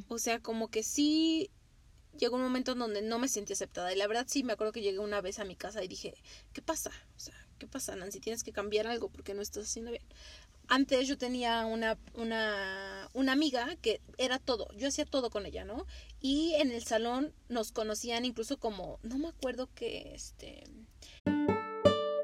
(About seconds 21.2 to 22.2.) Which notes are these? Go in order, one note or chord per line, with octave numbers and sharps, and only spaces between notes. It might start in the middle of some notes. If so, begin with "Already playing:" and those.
D4
A4
D5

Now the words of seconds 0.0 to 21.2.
O sea, como que sí llegó un momento en donde no me sentí aceptada. Y la verdad sí me acuerdo que llegué una vez a mi casa y dije, ¿qué pasa? ¿qué pasa, Nancy? Tienes que cambiar algo porque no estás haciendo bien. Antes yo tenía una, una, una amiga que era todo, yo hacía todo con ella, ¿no? Y en el salón nos conocían incluso como, no me acuerdo que, este,